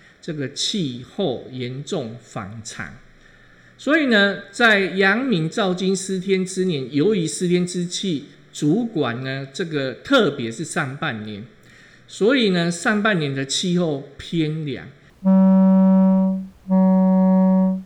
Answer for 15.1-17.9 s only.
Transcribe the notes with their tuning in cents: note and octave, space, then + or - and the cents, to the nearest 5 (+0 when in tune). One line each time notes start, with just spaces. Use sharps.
F#3 +45
F#3 +25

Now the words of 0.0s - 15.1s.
这个气候严重反常。所以呢，在阳明照金司天之年，由于司天之气主管呢，这个特别是上半年，所以呢，上半年的气候偏凉，